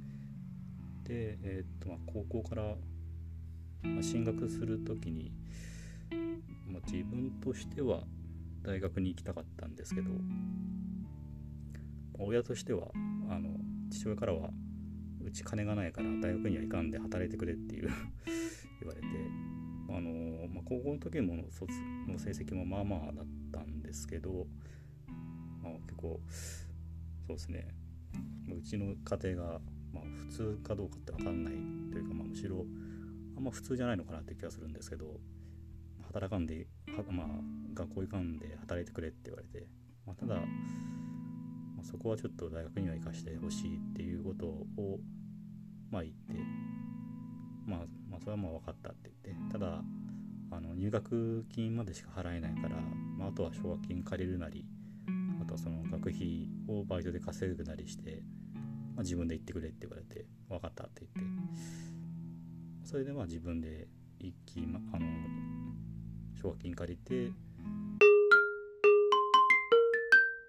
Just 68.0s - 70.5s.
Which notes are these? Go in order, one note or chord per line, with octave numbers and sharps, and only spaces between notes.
G#4
F6
G#4
C6
C6
C7
A#4
A6
G6